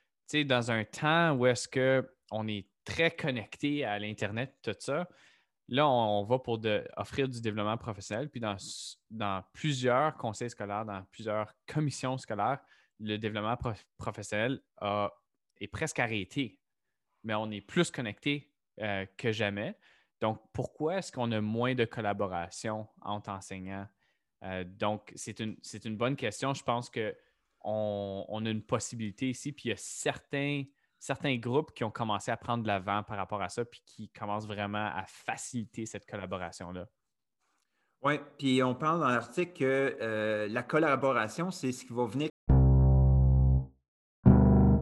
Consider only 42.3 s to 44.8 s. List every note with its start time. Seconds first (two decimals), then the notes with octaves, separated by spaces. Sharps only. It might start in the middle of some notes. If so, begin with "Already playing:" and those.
42.49 C2
44.26 D2 B2 G3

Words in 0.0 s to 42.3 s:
sais, dans un temps où est-ce qu'on est très connecté à l'Internet, tout ça, là, on, va pour offrir du développement professionnel. Puis dans, plusieurs conseils scolaires, dans plusieurs commissions scolaires, le développement professionnel est presque arrêté. Mais on est plus connecté euh, que jamais. Donc, pourquoi est-ce qu'on a moins de collaboration entre enseignants? Euh, donc, c'est une, une, bonne question. Je pense qu'on on a une possibilité ici, puis il y a certains, certains groupes qui ont commencé à prendre de l'avant par rapport à ça, puis qui commencent vraiment à faciliter cette collaboration-là. Oui, puis on parle dans l'article que euh, la collaboration, c'est ce qui va venir